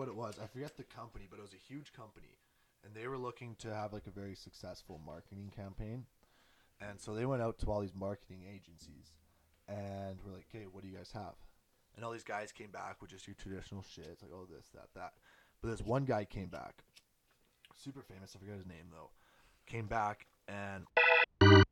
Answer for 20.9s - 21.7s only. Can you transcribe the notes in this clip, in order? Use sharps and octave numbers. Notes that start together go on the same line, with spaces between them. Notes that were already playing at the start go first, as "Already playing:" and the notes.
B4 E5 G#5 A5
G2 D#4 G4 B5 F#6